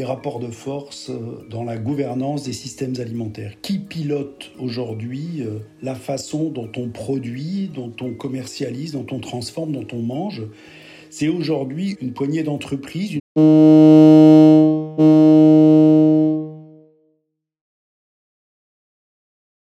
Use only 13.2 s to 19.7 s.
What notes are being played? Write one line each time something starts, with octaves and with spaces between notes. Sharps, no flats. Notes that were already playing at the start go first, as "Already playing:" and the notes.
D#3
D#3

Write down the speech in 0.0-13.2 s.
rapports de force euh, dans la gouvernance des systèmes alimentaires. Qui pilote aujourd'hui euh, la façon dont on produit, dont on commercialise, dont on transforme, dont on mange? C'est aujourd'hui une poignée d'entreprises